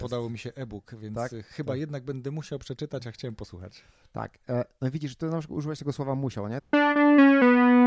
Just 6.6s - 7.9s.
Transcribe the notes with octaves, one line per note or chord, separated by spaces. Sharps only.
D4
D4
C#4
B3